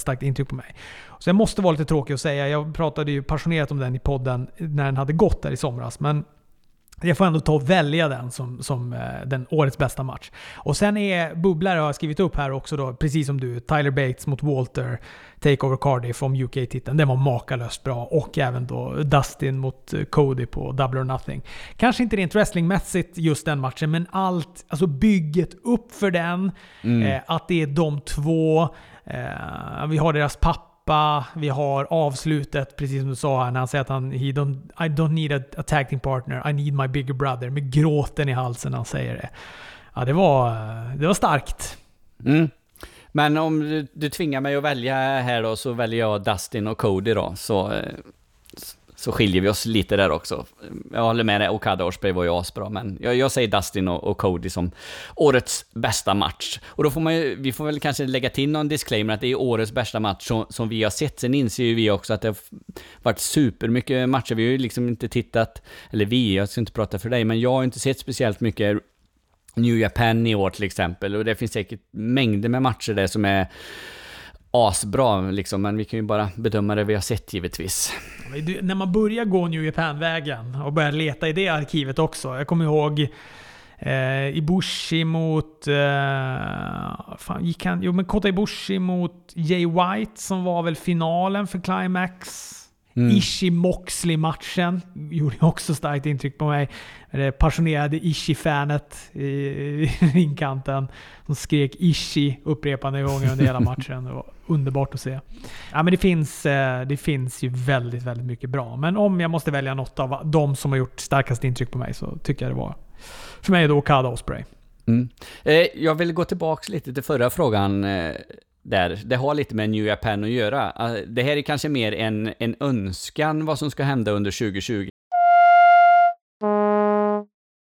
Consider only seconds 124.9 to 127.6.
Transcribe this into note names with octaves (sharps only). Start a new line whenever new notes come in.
F5
G#3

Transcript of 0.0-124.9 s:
starkt intryck på mig. Så jag måste vara lite tråkig att säga. Jag pratade ju passionerat om den i podden när den hade gått där i somras. Men jag får ändå ta och välja den som, som eh, den årets bästa match. Och sen är bubblare har jag skrivit upp här också då, precis som du. Tyler Bates mot Walter, Takeover Cardiff om UK-titeln. Den var makalöst bra. Och även då Dustin mot eh, Cody på Double or Nothing. Kanske inte rent wrestlingmässigt just den matchen, men allt, alltså bygget upp för den. Mm. Eh, att det är de två. Eh, vi har deras pappa Champa, vi har avslutet, precis som du sa här, när han säger att han he don't, I don't need a, a tag team partner, I need my bigger brother. Med gråten i halsen när han säger det. Ja, det var, det var starkt. Mm. Men om du, du tvingar mig att välja här då, så väljer jag Dustin och Cody då. Så, eh, så skiljer vi oss lite där också. Jag håller med dig, Okada Orsberg var ju asbra, men jag, jag säger Dustin och, och, Cody som årets bästa match. Och då får man ju, vi får väl kanske lägga till någon disclaimer att det är årets bästa match som, som vi har sett. Sen inser ju vi också att det har varit supermycket matcher. Vi har ju liksom inte tittat, eller vi, jag ska inte prata för dig, men jag har inte sett speciellt mycket New Japan i år till exempel. Och det finns säkert mängder med matcher där som är asbra liksom, men vi kan ju bara bedöma det vi har sett givetvis. När man börjar gå New Japan-vägen och börjar leta i det arkivet också. Jag kommer ihåg eh, Ibushi mot... Eh, fan, gick han, jo men Kota Ibushi mot Jay White som var väl finalen för Climax. Mm. Ishi-Moxley-matchen gjorde också starkt intryck på mig. Det passionerade Ishi-fanet i ringkanten som skrek Ishi upprepande gånger under hela matchen. Det var underbart att se. Ja, men det, finns, eh, det finns ju väldigt, väldigt mycket bra. Men om jag måste välja något av de som har gjort starkast intryck på mig så tycker jag det var... För mig är det Okada Osprey. Mm. Eh, jag vill gå tillbaka lite till förra frågan eh, där. Det har lite med New Japan att göra. Ah, det här är kanske mer en, en önskan vad som ska hända under 2020